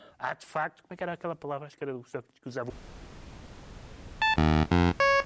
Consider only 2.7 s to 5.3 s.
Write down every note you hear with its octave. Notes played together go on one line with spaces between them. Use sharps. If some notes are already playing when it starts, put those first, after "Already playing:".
A5
D#2
F2
C#5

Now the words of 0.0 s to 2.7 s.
há de facto, como é que era aquela palavra, acho que era o que usava,